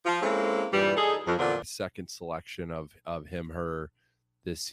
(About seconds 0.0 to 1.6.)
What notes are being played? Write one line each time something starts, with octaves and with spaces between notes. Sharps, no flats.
F3 F4
G#3 A#3 C4 C#4 E4 A4
G2 A#2 E3 G3
D#4 G#4 A4
F2
E2 A#2 D3 C4 D4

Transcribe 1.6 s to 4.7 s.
second selection of of him her this